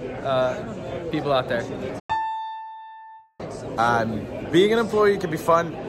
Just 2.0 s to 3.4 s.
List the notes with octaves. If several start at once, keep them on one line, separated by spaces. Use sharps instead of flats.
A5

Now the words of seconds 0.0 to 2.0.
uh, people out there?